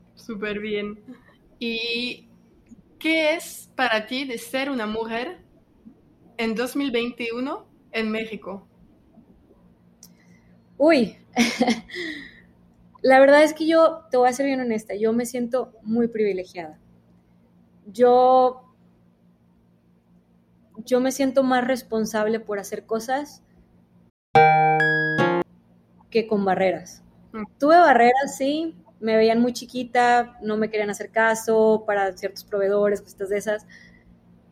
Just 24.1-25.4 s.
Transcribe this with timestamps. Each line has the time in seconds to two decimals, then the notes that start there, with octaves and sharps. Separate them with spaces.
24.35 D#3 G5
24.80 G#6
25.18 F3 C#4